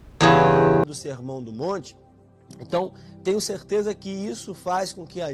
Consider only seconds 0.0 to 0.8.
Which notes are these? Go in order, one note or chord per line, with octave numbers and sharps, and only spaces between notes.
E2 G2 C#3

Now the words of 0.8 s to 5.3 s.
do Sermão do Monte. Então, tenho certeza que isso faz com que a